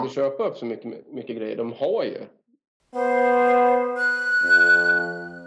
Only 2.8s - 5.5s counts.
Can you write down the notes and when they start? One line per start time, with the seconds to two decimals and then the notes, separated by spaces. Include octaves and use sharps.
2.95 B3 C5
3.97 F#6
4.43 F2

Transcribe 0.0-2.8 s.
inte köpa upp så mycket, mycket grejer. De har ju